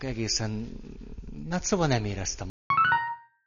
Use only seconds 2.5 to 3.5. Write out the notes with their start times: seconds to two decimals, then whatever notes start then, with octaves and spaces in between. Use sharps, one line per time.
2.70 C#6
2.77 E6
2.85 F#6
2.92 A#5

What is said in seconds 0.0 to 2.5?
egészen, hát szóval nem éreztem